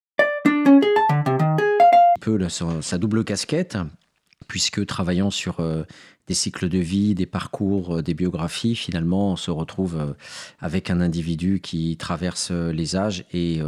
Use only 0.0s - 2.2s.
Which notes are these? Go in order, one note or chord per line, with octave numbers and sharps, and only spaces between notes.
D5
D4
C#4
G#4
A5
D3
C3
D#3
G#4
F5
F5